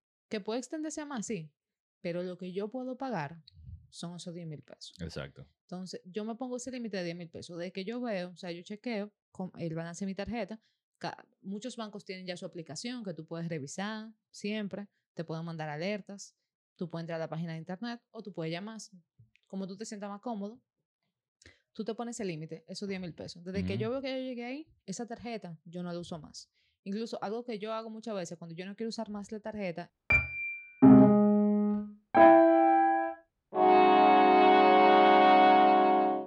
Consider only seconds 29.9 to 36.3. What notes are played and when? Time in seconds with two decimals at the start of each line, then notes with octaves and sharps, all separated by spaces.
30.10 D7
30.82 C3 G#3
31.01 G#3
32.15 E4 G5
33.55 C#3 F#3 G#3 C#4 D#4 F#4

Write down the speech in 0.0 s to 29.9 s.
Que puede extenderse a más, sí, pero lo que yo puedo pagar son esos 10 mil pesos. Exacto. Entonces, yo me pongo ese límite de 10 mil pesos. De que yo veo, o sea, yo chequeo con el balance de mi tarjeta. Muchos bancos tienen ya su aplicación que tú puedes revisar siempre. Te pueden mandar alertas. Tú puedes entrar a la página de internet o tú puedes llamar. Como tú te sientas más cómodo, tú te pones el límite, esos 10 mil pesos. Desde que yo veo que yo llegué ahí, esa tarjeta yo no la uso más. Incluso algo que yo hago muchas veces cuando yo no quiero usar más la tarjeta